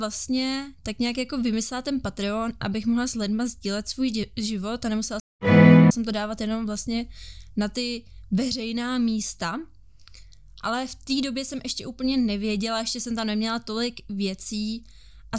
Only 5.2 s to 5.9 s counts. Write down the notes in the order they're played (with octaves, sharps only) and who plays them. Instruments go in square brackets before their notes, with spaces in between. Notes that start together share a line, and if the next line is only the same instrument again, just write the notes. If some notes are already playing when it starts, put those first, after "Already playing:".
[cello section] G#2 E3 B3 B4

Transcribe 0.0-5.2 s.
vlastně tak nějak jako vymyslela ten Patreon, abych mohla s lidma sdílet svůj život a nemusela